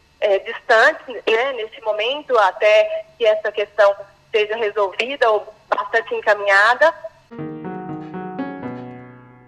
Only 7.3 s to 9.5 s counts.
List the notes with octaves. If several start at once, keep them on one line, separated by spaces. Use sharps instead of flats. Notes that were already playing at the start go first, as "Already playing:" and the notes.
Already playing: A#3
D#3
F#3
D#3
F#3
C#4
B2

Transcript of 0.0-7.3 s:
é, distantes né, nesse momento, até que essa questão seja resolvida ou bastante encaminhada.